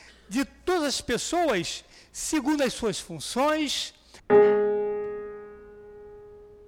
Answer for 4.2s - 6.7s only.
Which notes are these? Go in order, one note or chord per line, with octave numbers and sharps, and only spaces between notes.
G#3